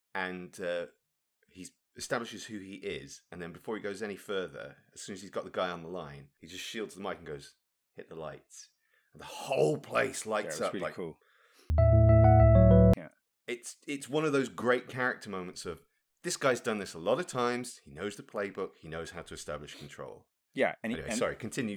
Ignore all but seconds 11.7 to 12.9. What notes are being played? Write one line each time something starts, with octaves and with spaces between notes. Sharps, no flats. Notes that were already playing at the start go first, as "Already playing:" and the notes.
Already playing: D#2
A2 E5
A2
A2 E5
A2 F#5
C#2 E5
F#3 C#5
F#3 B4